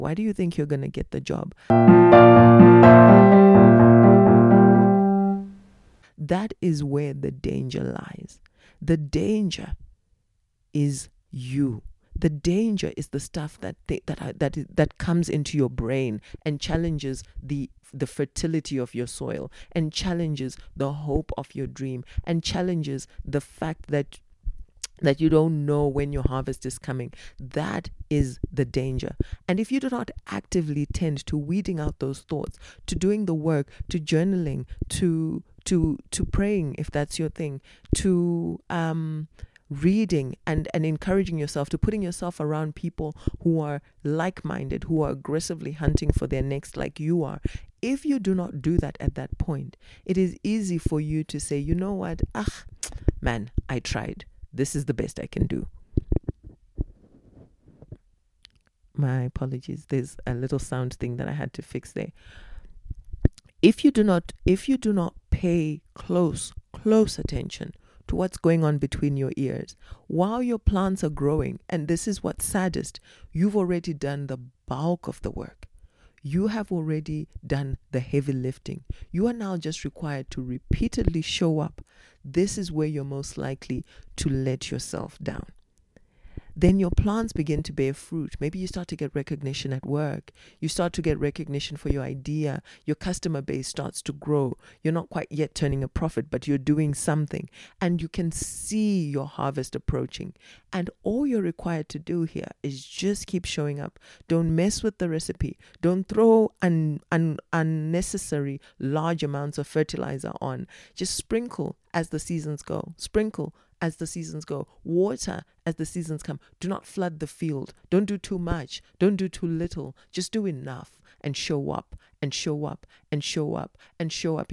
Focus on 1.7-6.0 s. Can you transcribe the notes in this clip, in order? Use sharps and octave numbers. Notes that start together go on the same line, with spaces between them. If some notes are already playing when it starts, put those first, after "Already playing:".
Already playing: A#2 E5 G5
F3
A#2 D5 F5
A#2
F3
A#2 C5 E5
G3
G3
A#2
A#2
G3
A#2
G3
G3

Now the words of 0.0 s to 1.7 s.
Why do you think you're going to get the job?